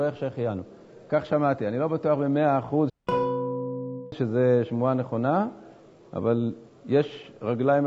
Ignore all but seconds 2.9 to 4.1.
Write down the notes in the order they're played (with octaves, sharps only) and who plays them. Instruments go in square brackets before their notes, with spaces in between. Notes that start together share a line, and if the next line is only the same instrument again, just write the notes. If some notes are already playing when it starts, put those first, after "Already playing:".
[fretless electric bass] C3 F#3 [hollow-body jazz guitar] B4